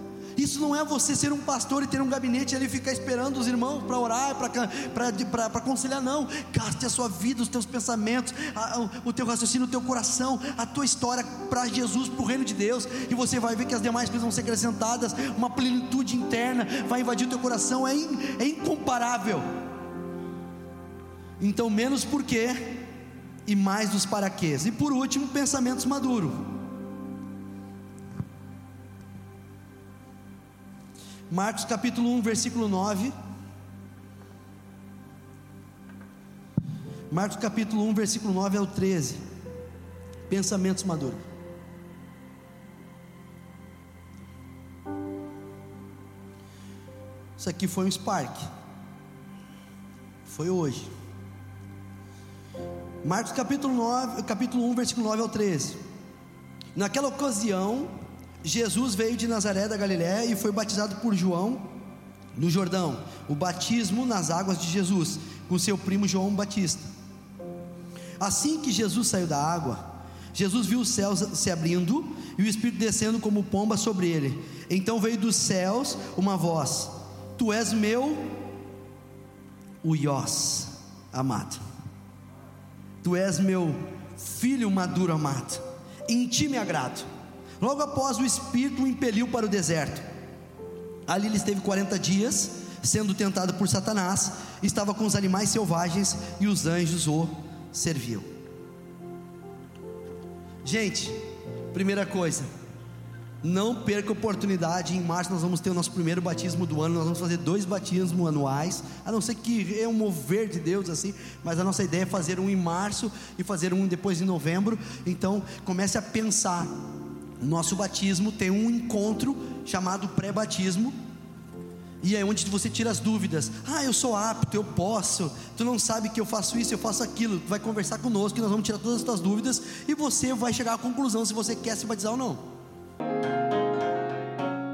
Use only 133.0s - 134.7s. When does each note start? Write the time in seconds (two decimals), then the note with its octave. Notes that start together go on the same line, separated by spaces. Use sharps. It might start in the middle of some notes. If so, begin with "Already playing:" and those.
Already playing: D#3 A#3 C4
133.08 G#4
133.23 C3
133.30 F4
133.51 G#3 D#4
133.73 F4
133.81 C3
133.95 F#4
134.09 C3
134.38 F#3 C#4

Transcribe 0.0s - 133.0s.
Isso não é você ser um pastor e ter um gabinete ali ficar esperando os irmãos para orar, para aconselhar, não. Gaste a sua vida, os teus pensamentos, a, o teu raciocínio, o teu coração, a tua história para Jesus, para o reino de Deus, e você vai ver que as demais coisas vão ser acrescentadas, uma plenitude interna vai invadir o teu coração, é, in, é incomparável. Então, menos porquê e mais dos paraquês. E por último, pensamentos maduros. Marcos capítulo 1, versículo 9. Marcos capítulo 1, versículo 9 ao 13. Pensamentos maduros. Isso aqui foi um spark. Foi hoje. Marcos capítulo 9, capítulo 1, versículo 9 ao 13. Naquela ocasião, Jesus veio de Nazaré da Galiléia e foi batizado por João no Jordão, o batismo nas águas de Jesus, com seu primo João Batista. Assim que Jesus saiu da água, Jesus viu os céus se abrindo e o Espírito descendo como pomba sobre ele. Então veio dos céus uma voz: Tu és meu, o Iós amado. Tu és meu filho maduro amado. Em ti me agrado. Logo após, o Espírito o impeliu para o deserto. Ali ele esteve 40 dias, sendo tentado por Satanás, estava com os animais selvagens e os anjos o serviam. Gente, Primeira coisa, não perca a oportunidade. Em março nós vamos ter o nosso primeiro batismo do ano. Nós vamos fazer dois batismos anuais. A não ser que é um mover de Deus assim. Mas a nossa ideia é fazer um em março e fazer um depois em novembro. Então comece a pensar. Nosso batismo tem um encontro chamado pré-batismo. E é onde você tira as dúvidas. Ah, eu sou apto, eu posso. Tu não sabe que eu faço isso, eu faço aquilo. Tu vai conversar conosco nós vamos tirar todas as tuas dúvidas. E você vai chegar à conclusão se você quer se batizar ou não